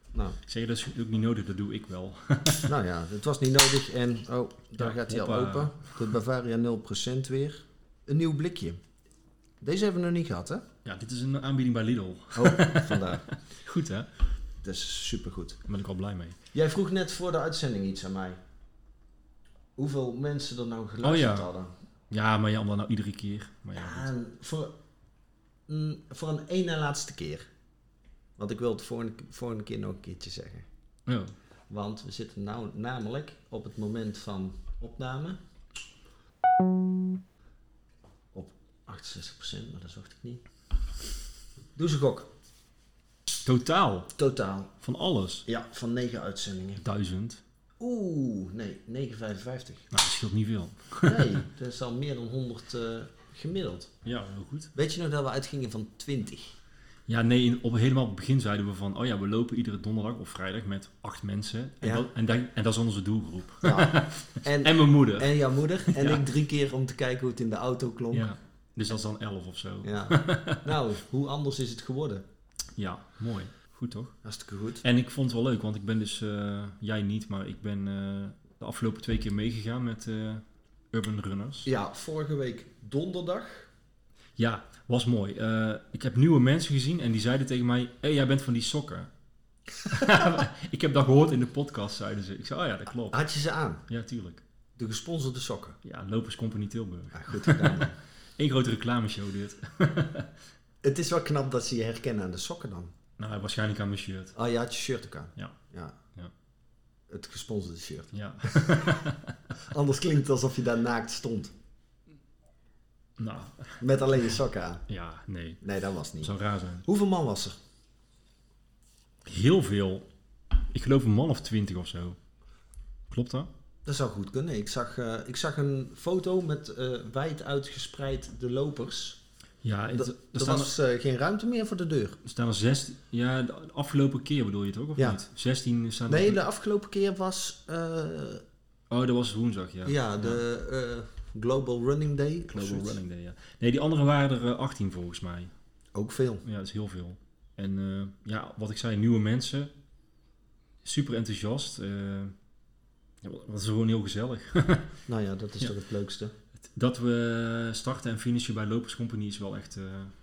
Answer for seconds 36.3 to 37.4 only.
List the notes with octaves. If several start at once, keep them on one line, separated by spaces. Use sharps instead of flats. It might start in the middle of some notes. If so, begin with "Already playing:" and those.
F#5
F#3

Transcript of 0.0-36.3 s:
Nou, Ik zei, dat is ook niet nodig, dat doe ik wel. nou ja, het was niet nodig. En, oh, daar Ja, gaat hij al open. De Bavaria 0% weer. Een nieuw blikje. Deze hebben we nog niet gehad, hè? Ja, dit is een aanbieding bij Lidl. Oh, vandaar. Goed hè? Dat is supergoed. Daar ben ik al blij mee. Jij vroeg net voor de uitzending iets aan mij. Hoeveel mensen er nou geluisterd Oh ja. hadden. Ja, maar ja, omdat nou iedere keer. Maar ja, Ja, voor, mm, voor een één en laatste keer. Want ik wil het volgende, volgende keer nog een keertje zeggen. Oh. Want we zitten nou namelijk op het moment van opname